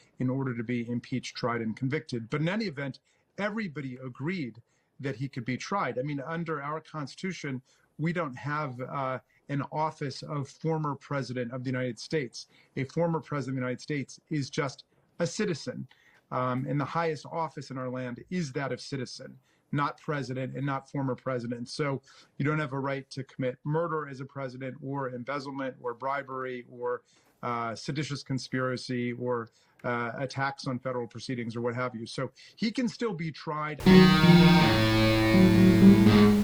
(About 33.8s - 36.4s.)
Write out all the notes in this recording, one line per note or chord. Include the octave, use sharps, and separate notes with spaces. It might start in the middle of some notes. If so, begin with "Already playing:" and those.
D#3 F#3
F3
A2
F#3
F#3
G3
G#2 G#3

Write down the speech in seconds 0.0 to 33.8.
in order to be impeached, tried, and convicted. But in any event, everybody agreed that he could be tried. I mean, under our Constitution, we don't have uh, an office of former president of the United States. A former president of the United States is just a citizen. Um, and the highest office in our land is that of citizen, not president and not former president. So you don't have a right to commit murder as a president or embezzlement or bribery or uh, seditious conspiracy or uh, attacks on federal proceedings or what have you. So he can still be tried.